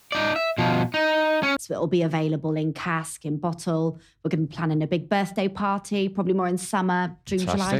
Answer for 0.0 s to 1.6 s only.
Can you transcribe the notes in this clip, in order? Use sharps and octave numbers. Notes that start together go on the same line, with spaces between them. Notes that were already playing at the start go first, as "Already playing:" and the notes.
D#4 D5
E5
B2 F3
D#4
C#4